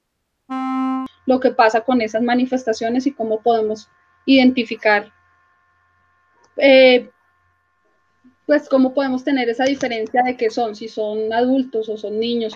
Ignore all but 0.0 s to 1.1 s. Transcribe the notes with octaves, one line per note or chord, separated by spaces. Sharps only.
C4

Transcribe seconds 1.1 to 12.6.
lo que pasa con esas manifestaciones y cómo podemos identificar, eh, pues cómo podemos tener esa diferencia de qué son, si son adultos o son niños